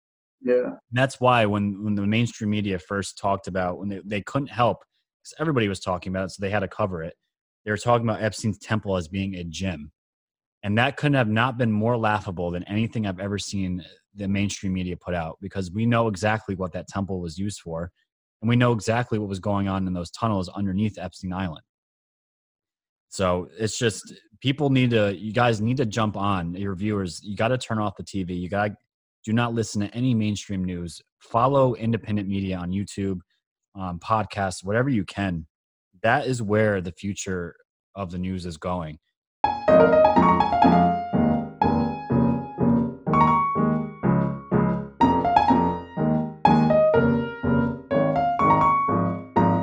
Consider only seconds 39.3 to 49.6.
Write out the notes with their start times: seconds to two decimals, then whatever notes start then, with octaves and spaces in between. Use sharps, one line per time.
39.44 G#5
39.68 G#1 G#2 F3 D#5
39.80 A#4
39.92 D#5
40.04 G#5
40.16 F2 F3 G#3 A#5
40.22 C#6
40.28 A#5
40.40 G#5
40.52 F5
40.62 F2 F3 G#3 G#5
40.72 F5
41.13 F1 D#2 D#3 G#3
41.61 F1 D#2 D#3 G#3 G#5
42.10 F1 D#2 C#3 F3
42.58 F1 D#2 C#3 F3
43.06 D#2 D#3 G#3
43.13 C#6
43.21 A#5
43.27 C#6
43.55 D#2 D#3 G#3
44.03 C#2 C#3 F3 G#3
44.51 C#2 C#3 F3 G#3
45.00 F1 F2 F3 A#5
45.25 F5
45.36 G#5
45.48 F1 F2 F3 A#5
45.97 D#2 D#3 G#3
46.45 D#2 D#3 G#3 G#5
46.70 D#5
46.94 F1 D#2 C#3 A#4
47.43 F1 D#2 C#3
47.91 G#1 G#2 D#3 C#5
48.16 F5
48.39 G#1 G#2 D#3 C#6
48.50 A#5
48.61 C#6
48.88 G#1 G#2 F3
49.36 G#1 G#2 F3 A#5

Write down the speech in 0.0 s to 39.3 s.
Yeah. And that's why when when the mainstream media first talked about when they, they couldn't help because everybody was talking about it, so they had to cover it. They were talking about Epstein's temple as being a gym. And that couldn't have not been more laughable than anything I've ever seen the mainstream media put out because we know exactly what that temple was used for. And we know exactly what was going on in those tunnels underneath Epstein Island. So it's just people need to, you guys need to jump on your viewers. You got to turn off the TV. You got to do not listen to any mainstream news. Follow independent media on YouTube, um, podcasts, whatever you can. That is where the future of the news is going.